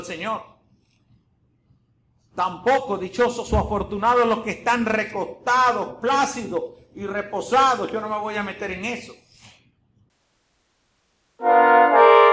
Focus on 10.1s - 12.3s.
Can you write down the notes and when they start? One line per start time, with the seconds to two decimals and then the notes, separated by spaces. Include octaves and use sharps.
11.42 B3 D4 F4 A#4 F5
11.91 G#4 A#4 C5 D5 E5 G#5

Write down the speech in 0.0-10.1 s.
Señor. Tampoco dichosos o afortunados los que están recostados, plácidos y reposados. Yo no me voy a meter en eso.